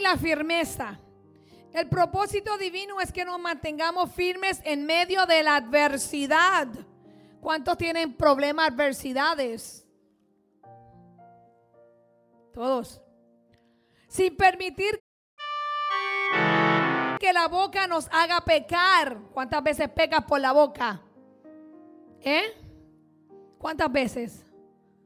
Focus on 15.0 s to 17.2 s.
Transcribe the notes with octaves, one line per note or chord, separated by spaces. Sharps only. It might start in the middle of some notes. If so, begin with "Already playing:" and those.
D5
G4 C#6
C#3 E3 G#3 F#4 A4
C3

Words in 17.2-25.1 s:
que la boca nos haga pecar. ¿Cuántas veces pecas por la boca? ¿Eh? ¿Cuántas veces?